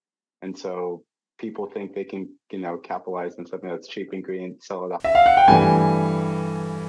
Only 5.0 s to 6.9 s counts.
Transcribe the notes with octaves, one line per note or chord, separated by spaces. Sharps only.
E5
F5
F#5
G5
G2 E3 A3 G#5